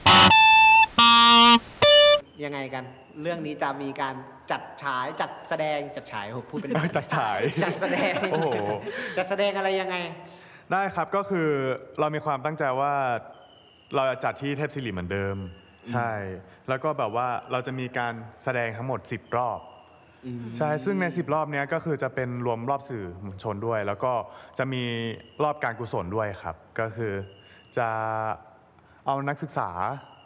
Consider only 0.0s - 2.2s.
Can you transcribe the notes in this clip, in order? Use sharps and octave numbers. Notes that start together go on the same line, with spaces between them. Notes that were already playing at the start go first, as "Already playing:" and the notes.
G2 F#3
A5
A#3
D5